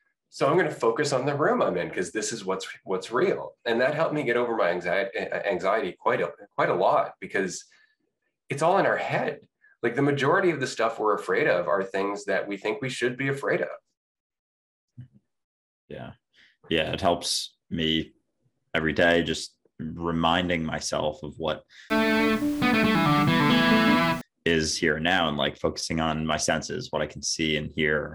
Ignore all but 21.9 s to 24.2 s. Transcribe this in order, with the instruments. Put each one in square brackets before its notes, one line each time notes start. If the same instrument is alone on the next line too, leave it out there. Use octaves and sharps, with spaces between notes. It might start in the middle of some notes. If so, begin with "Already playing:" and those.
Already playing: [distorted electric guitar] A3 [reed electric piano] D4
[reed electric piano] D4
D4
[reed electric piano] A3 [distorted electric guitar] B3
[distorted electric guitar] A3
[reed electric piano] G3 [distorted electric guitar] A3
[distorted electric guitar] E3
[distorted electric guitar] D3 [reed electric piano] E3
[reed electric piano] G3
[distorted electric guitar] E3 [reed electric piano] B3
[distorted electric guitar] D3 [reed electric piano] A3
[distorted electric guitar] E3 [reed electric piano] B3
[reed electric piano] A3
D4
B3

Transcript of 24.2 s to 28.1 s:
is here now and like focusing on my senses, what I can see and hear